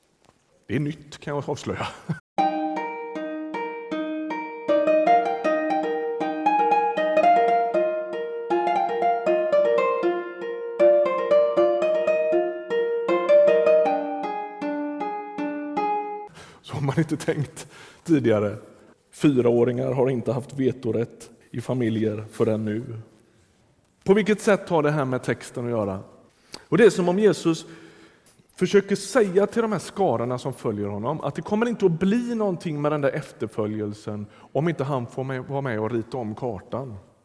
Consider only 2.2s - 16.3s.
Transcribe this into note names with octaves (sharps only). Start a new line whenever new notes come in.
D#4 G5
A#4
D#4
A#4
D#4
A#4
D#4 D5
D#5
A#4 F5
G5
D#4 D#5
G5
A#4
D#4 G5
G#5
A#4
G#5
D#4 D#5
D#5
F5
A#4
F5
F4 D#5
A#4
F4 G#5
F5
G5
A#4
F5
F4 D#5
D5
A#4
C5
F4
A#4
F4 D5
C5
A#4
D5
F4 D5
D#5
A#4
D#5
F4
A#4
F4 C5
D5
A#4 D#5
D#5
D4 G5
G#4
D4
G#4
D4
G#4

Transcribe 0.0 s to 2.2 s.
Det är nytt kan jag avslöja.